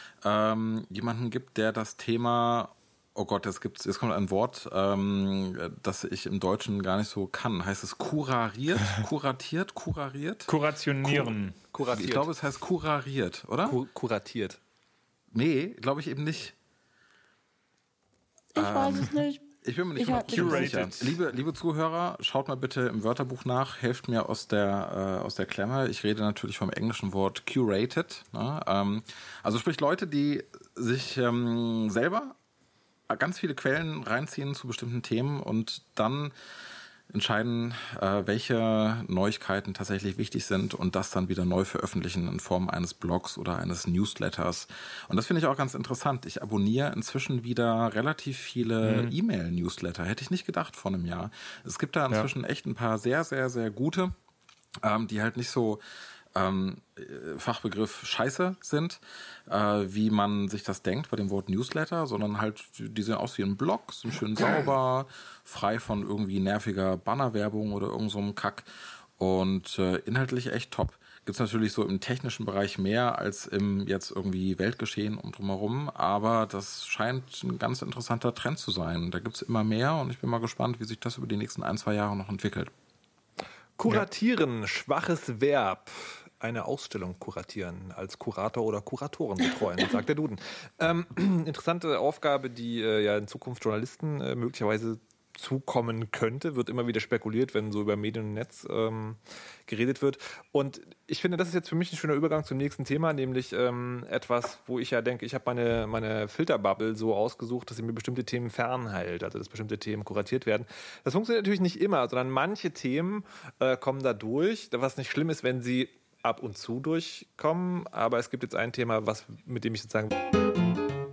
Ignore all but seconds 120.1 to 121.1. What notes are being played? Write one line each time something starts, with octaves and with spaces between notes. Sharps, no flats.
C#4 F4 C5 G5 G#5
G#3 C4 G#4 A4 B4
A2 F3 F4
D4 G#4
C#3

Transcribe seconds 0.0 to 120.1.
ähm, jemanden gibt, der das Thema Oh Gott, jetzt gibt's, jetzt kommt ein Wort, ähm, das ich im Deutschen gar nicht so kann. Heißt es kurariert, kuratiert, kurariert? Kurationieren. Kur kuratiert. Ich glaube, es heißt kurariert, oder? Kur kuratiert. Nee, glaube ich eben nicht. Ich ähm, weiß es nicht. Ich bin mir nicht mal sicher. Liebe, liebe Zuhörer, schaut mal bitte im Wörterbuch nach, helft mir aus der, äh, aus der Klemme. Ich rede natürlich vom englischen Wort curated. Ne? Ähm, also sprich Leute, die sich ähm, selber ganz viele Quellen reinziehen zu bestimmten Themen und dann entscheiden, äh, welche Neuigkeiten tatsächlich wichtig sind und das dann wieder neu veröffentlichen in Form eines Blogs oder eines Newsletters. Und das finde ich auch ganz interessant. Ich abonniere inzwischen wieder relativ viele mhm. E-Mail-Newsletter. Hätte ich nicht gedacht vor einem Jahr. Es gibt da inzwischen ja. echt ein paar sehr, sehr, sehr gute, ähm, die halt nicht so ähm, Fachbegriff Scheiße sind, äh, wie man sich das denkt bei dem Wort Newsletter, sondern halt, die sehen aus wie ein Blog, sind schön sauber, frei von irgendwie nerviger Bannerwerbung oder irgend so einem Kack und äh, inhaltlich echt top. Gibt's natürlich so im technischen Bereich mehr als im jetzt irgendwie Weltgeschehen um drumherum, aber das scheint ein ganz interessanter Trend zu sein. Da gibt's immer mehr und ich bin mal gespannt, wie sich das über die nächsten ein, zwei Jahre noch entwickelt. Kuratieren, ja. schwaches Verb. Eine Ausstellung kuratieren, als Kurator oder Kuratoren betreuen, sagt der Duden. Ähm, interessante Aufgabe, die äh, ja in Zukunft Journalisten äh, möglicherweise zukommen könnte, wird immer wieder spekuliert, wenn so über Medien und Netz ähm, geredet wird. Und ich finde, das ist jetzt für mich ein schöner Übergang zum nächsten Thema, nämlich ähm, etwas, wo ich ja denke, ich habe meine, meine Filterbubble so ausgesucht, dass sie mir bestimmte Themen fernhält, also dass bestimmte Themen kuratiert werden. Das funktioniert natürlich nicht immer, sondern manche Themen äh, kommen da durch, was nicht schlimm ist, wenn sie ab und zu durchkommen, aber es gibt jetzt ein Thema, was, mit dem ich sozusagen